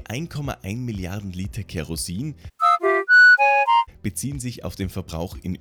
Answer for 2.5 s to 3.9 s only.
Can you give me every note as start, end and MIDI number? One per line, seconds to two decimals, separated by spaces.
2.61 2.74 77
2.61 2.74 87
2.61 2.74 88
2.81 2.98 65
2.81 2.98 67
2.81 2.98 76
3.07 3.34 90
3.38 3.65 73
3.38 3.65 80
3.66 3.79 82
3.66 3.79 84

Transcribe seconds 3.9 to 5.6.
beziehen sich auf den Verbrauch in